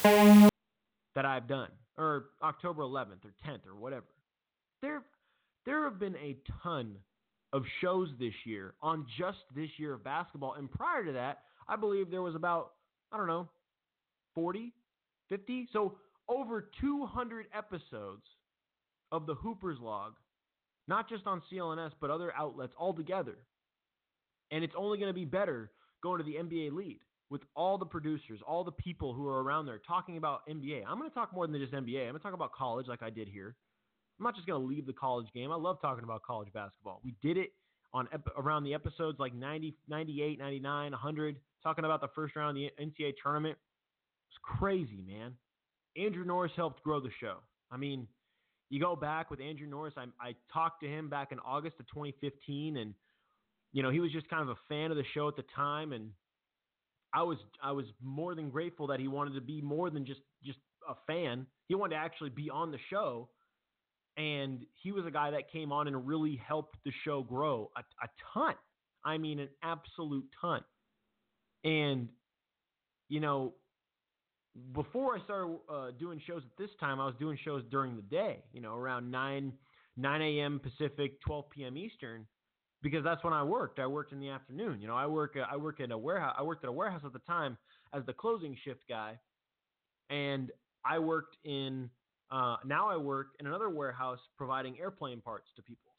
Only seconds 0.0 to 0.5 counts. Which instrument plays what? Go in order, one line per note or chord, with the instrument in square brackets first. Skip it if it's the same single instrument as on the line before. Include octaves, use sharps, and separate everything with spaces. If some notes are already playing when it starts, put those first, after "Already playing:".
[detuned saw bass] G#3